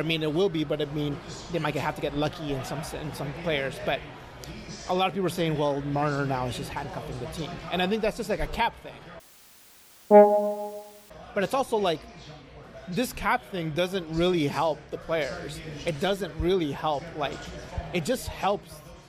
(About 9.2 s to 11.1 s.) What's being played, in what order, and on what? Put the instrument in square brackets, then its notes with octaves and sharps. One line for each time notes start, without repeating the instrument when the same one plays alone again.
[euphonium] G#3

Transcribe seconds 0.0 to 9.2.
mean it will be but i mean they might have to get lucky in some in some players. But a lot of people are saying well marner now is just handcuffing the team. And i think that's just like a cap thing.